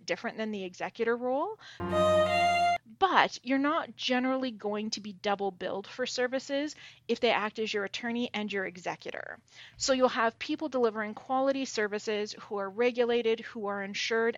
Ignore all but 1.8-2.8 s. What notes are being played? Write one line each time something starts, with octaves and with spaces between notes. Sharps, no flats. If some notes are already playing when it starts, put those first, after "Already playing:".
Already playing: F#2 F3
D#5
F5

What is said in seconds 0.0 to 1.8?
different than the executor role.